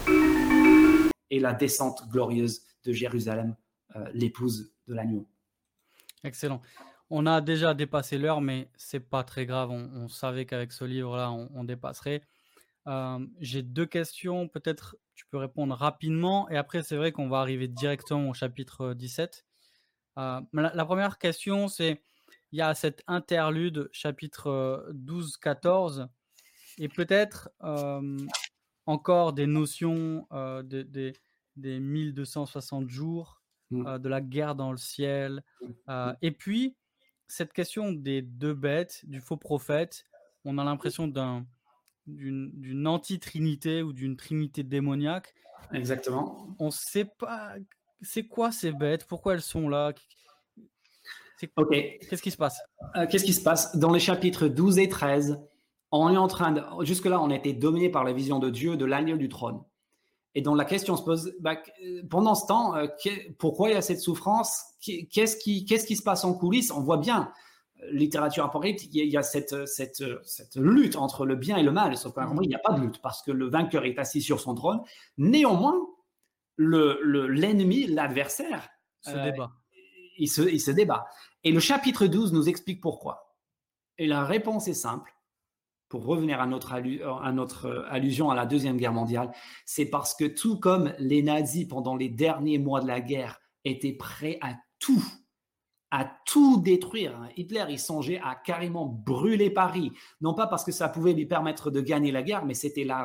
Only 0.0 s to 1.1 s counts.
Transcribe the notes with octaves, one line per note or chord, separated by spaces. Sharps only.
D#4 F#4
C#4
C4
C4 D#4
D#4 F#4
E4 G#4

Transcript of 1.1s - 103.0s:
et la descente glorieuse de Jérusalem, l'épouse de l'agneau. Excellent. On a déjà dépassé l'heure, mais c'est pas très grave. On, on savait qu'avec ce livre-là, on, on, dépasserait. Euh, J'ai deux questions. Peut-être tu peux répondre rapidement. Et après, c'est vrai qu'on va arriver directement au chapitre 17. Euh, la, la, première question, c'est il y a cette interlude, chapitre 12-14, et peut-être euh, encore des notions euh, de, de, des 1260 jours, mm. euh, de la guerre dans le ciel, euh, et puis cette question des deux bêtes, du faux prophète, on a l'impression d'un d'une anti-trinité ou d'une trinité démoniaque. Exactement. On ne sait pas c'est quoi ces bêtes, pourquoi elles sont là, Ok. Qu'est-ce qui se passe? Euh, Qu'est-ce qui se passe? Dans les chapitres 12 et 13, on est en train de. Jusque-là, on a été dominé par la vision de Dieu, de l'agneau du trône. Et donc la question se pose bah, pendant ce temps, euh, pourquoi il y a cette souffrance? Qu'est-ce qui, qu'est-ce qui se passe en coulisses? On voit bien, littérature apocalyptique, il y a cette, cette, cette lutte entre le bien et le mal. Sauf qu'en il n'y a pas de lutte parce que le vainqueur est assis sur son trône. Néanmoins, le, le l'ennemi, l'adversaire, se euh, débat il se, il se débat. Et le chapitre 12 nous explique pourquoi. Et la réponse est simple. Pour revenir à notre, à notre allusion à la Deuxième Guerre mondiale, c'est parce que tout comme les nazis pendant les derniers mois de la guerre étaient prêts à tout, à tout détruire. Hein. Hitler, il songeait à carrément brûler Paris. Non pas parce que ça pouvait lui permettre de gagner la guerre, mais c'était la